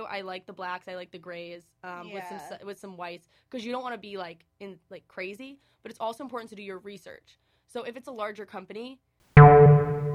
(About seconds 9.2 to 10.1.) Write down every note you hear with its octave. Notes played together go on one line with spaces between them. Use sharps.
D3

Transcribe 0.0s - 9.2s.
I like the blacks. I like the grays um, with some with some whites because you don't want to be like in like crazy. But it's also important to do your research. So if it's a larger company,